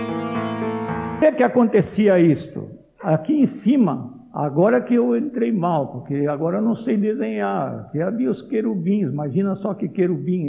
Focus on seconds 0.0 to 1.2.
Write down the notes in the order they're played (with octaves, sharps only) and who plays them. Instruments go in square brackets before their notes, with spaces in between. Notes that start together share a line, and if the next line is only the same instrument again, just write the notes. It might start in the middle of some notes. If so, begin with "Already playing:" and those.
Already playing: [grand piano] A2 [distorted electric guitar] A#3
[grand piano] E3
A2
A3
E2